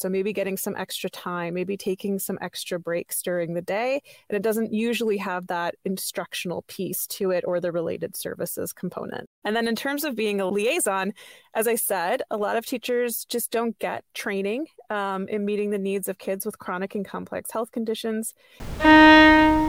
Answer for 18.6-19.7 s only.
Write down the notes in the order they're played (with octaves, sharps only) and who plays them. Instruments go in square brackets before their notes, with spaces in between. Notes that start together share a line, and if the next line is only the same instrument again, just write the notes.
[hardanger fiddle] D#4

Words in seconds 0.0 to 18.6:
So maybe getting some extra time, maybe taking some extra breaks during the day. And it doesn't usually have that instructional piece to it or the related services component. And then in terms of being a liaison, as I said, a lot of teachers just don't get training um, in meeting the needs of kids with chronic and complex health conditions.